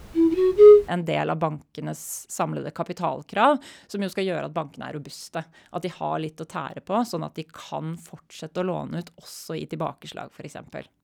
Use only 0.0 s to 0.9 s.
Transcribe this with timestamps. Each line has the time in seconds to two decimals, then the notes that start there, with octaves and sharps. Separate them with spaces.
0.14 E4
0.30 E4
0.35 F#4
0.57 G#4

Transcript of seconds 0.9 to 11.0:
En del av bankenes samlede kapitalkrav, som jo skal gjøre at bankene er robuste. At de har litt å tære på på, sånn at de kan fortsette å låne ut også i tilbakeslag, f.eks.